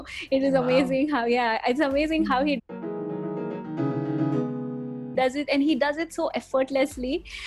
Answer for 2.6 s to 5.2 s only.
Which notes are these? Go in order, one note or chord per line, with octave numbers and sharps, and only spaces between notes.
F#3 A#3
E3 G#3
D#3
D#3 F#3
E3 G#3
F#3 A#3
F#3 A#3
D#3
C#3 E3
C#3
D#3
C#3 E3
G#3 B3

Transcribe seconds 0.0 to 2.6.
it is Wow. amazing how yeah it's amazing how he Mhm.